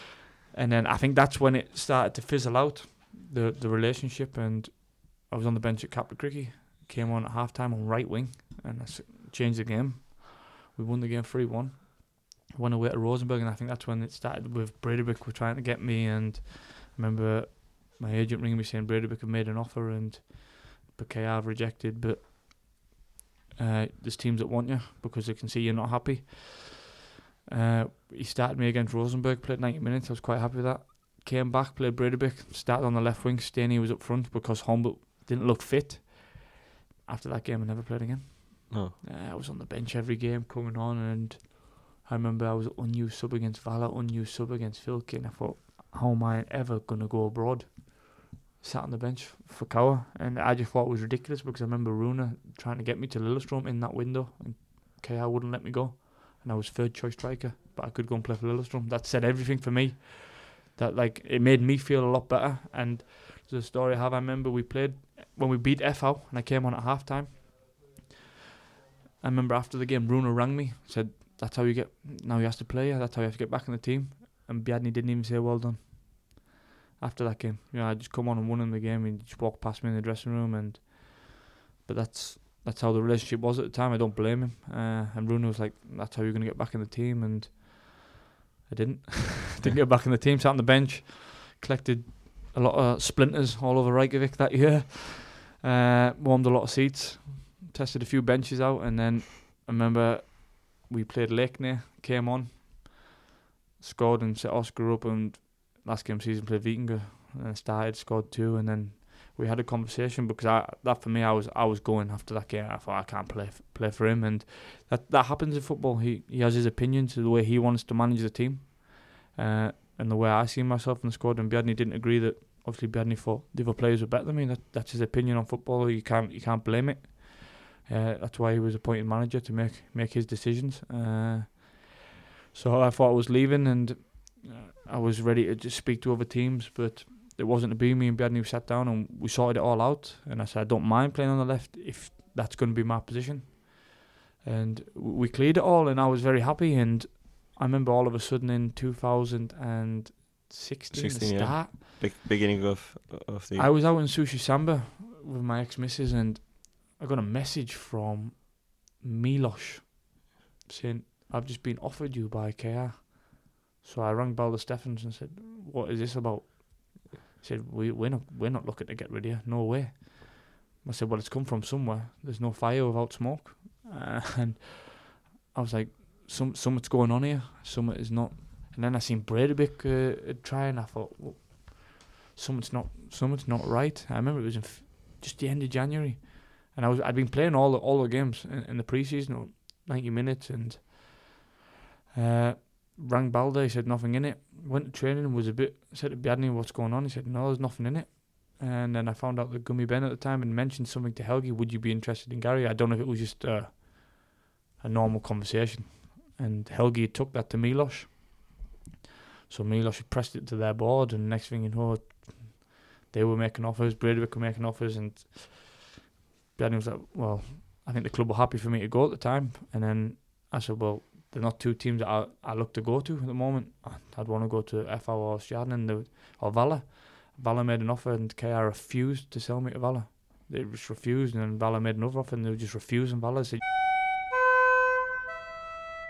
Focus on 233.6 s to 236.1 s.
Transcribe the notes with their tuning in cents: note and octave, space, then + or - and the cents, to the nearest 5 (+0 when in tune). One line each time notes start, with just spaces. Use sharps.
F#5 +40
C5 -45
E5 -5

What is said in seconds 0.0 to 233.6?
and then I think that's when it started to fizzle out the the relationship, and I was on the bench at Kaplakriki, came on at half time on right wing, and I changed the game. We won the game 3 1. Went away to Rosenborg, and I think that's when it started with Breiðablik were trying to get me. And I remember my agent ringing me saying Breiðablik had made an offer and Bouquet have rejected, but uh, there's teams that want you because they can see you're not happy. Uh, he started me against Rosenborg, played 90 minutes. I was quite happy with that. Came back, played Breiðablik, started on the left wing. Staney was up front because Hólmbert didn't look fit. After that game, I never played again. No. Uh, I was on the bench every game coming on, and I remember I was unused sub against Vala, unused sub against Fylki, and I thought, how am I ever going to go abroad? Sat on the bench for KR, and I just thought it was ridiculous because I remember Runa trying to get me to Lillestrøm in that window, and KR wouldn't let me go, and I was third choice striker, but I could go and play for Lillestrøm. That said everything for me. That like it made me feel a lot better, and there's a story I have. I remember we played when we beat FH, and I came on at half time. I remember after the game, Bruno rang me, said, That's how you get, now you have to play, that's how you have to get back in the team. And Bjarni didn't even say, Well done. After that game, you know, I just come on and won in the game, and just walked past me in the dressing room. and But that's that's how the relationship was at the time. I don't blame him. Uh, and Bruno was like, That's how you're going to get back in the team. And I didn't. didn't get back in the team, sat on the bench, collected a lot of splinters all over Reykjavik that year, uh, warmed a lot of seats, tested a few benches out, and then I remember we played Lakeney, came on, scored and set Oscar up, and last game season played Vikingur and started, scored two, and then we had a conversation because I that for me I was I was going after that game. I thought I can't play f- play for him, and that that happens in football. He he has his opinions, the way he wants to manage the team, uh, and the way I see myself in the squad. And Bjarni didn't agree that obviously Bjarni thought the other players were better than me. That that's his opinion on football. You can't you can't blame it. Uh, that's why he was appointed manager to make make his decisions. Uh, so I thought I was leaving, and uh, I was ready to just speak to other teams, but it wasn't to be. Me and Bjarni sat down and we sorted it all out. And I said, I don't mind playing on the left if that's going to be my position. And we cleared it all, and I was very happy. And I remember all of a sudden in 2016, 16, the yeah. start, beginning of of the I was out in Sushi Samba with my ex missus, and I got a message from Milosh saying, I've just been offered you by KR. So I rang Balder Steffens and said, What is this about? He said, we, We're not we're not looking to get rid of you. No way. I said, Well, it's come from somewhere. There's no fire without smoke. Uh, and I was like, Some Something's going on here. Something is not. And then I seen Breiðablik uh, try, and I thought, well, something's not something's not right. I remember it was in f- just the end of January, and I was I'd been playing all the, all the games in, in the preseason, ninety minutes, and uh, rang Balde. He said nothing in it. Went to training, was a bit said to Bjarni what's going on. He said no, there's nothing in it. And then I found out that Gummi Ben at the time had mentioned something to Helgi. Would you be interested in Gary? I don't know if it was just uh, a normal conversation. And Helgi took that to Milos. So Milos pressed it to their board, and next thing you know, they were making offers. Breiðablik were making offers, and Bjarni was like, "Well, I think the club were happy for me to go at the time." And then I said, "Well, they're not two teams that I, I look to go to at the moment. I'd want to go to FH or Stjarnan or Vala. Vala made an offer, and KR refused to sell me to Vala. They just refused, and then Vala made another offer, and they were just refusing Vala. Said